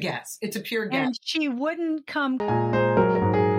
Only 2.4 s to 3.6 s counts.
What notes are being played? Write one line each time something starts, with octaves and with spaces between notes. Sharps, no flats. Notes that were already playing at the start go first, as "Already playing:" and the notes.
Already playing: G#3 A#5
A#2 G#5
G#3 C5
F#3 A#4
A#4
G#2
G#4